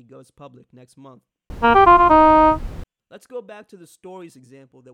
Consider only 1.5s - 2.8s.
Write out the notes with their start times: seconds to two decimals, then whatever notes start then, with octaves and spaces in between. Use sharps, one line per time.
1.63 A#3
1.75 G4
1.86 F4
1.98 F4
2.10 D#4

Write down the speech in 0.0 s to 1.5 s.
goes public next month.